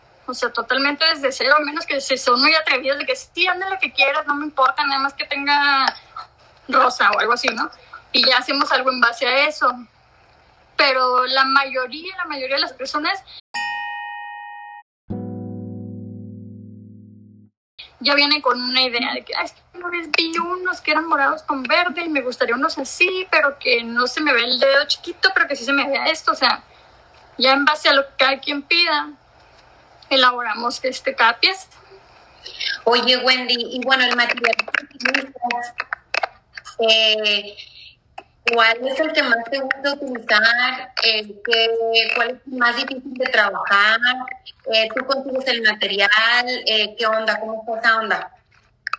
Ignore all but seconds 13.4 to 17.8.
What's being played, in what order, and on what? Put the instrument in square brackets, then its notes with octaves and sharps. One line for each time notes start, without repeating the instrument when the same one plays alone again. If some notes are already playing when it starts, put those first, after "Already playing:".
[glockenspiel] G#5 A#5 A#6 D#7 F#7
[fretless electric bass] G#2 F#3 B3